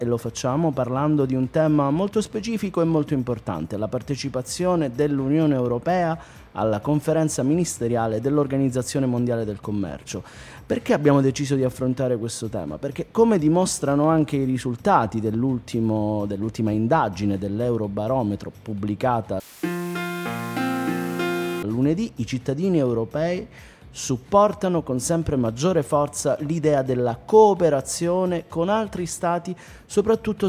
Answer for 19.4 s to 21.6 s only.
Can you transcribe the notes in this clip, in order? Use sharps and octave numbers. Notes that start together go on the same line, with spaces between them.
F3
F4
A#2
C4
F3
F4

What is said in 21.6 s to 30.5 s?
lunedì, i cittadini europei supportano con sempre maggiore forza l'idea della cooperazione con altri stati, soprattutto